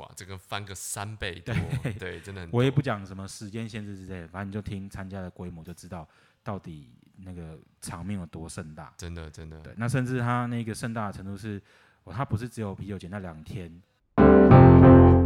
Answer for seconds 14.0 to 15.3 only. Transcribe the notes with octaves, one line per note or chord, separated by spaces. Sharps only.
D2 D3 G3 C4
F1 F2 C3 F3 C4
F1 F2 C3 F3 C4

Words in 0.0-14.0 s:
哇，这个翻个三倍 多，对，真的很。我也不讲什么时间限制之类的，反正你就听参加的规模就知道到底。那个场面有多盛大？真的，真的。对，那甚至它那个盛大的程度是，哦，它不是只有啤酒节那两天